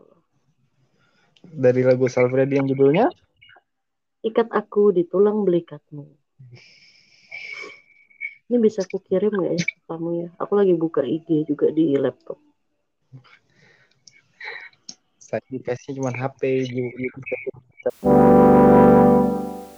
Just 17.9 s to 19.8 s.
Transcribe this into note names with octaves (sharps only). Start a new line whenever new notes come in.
D2 G3 B3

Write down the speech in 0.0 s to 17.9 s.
loh. Dari lagu Salfredi yang judulnya Ikat aku di tulang belikatmu. Ini bisa aku kirim nggak ya ke kamu ya? Aku lagi buka IG juga di laptop. saya dikasih cuma HP bisa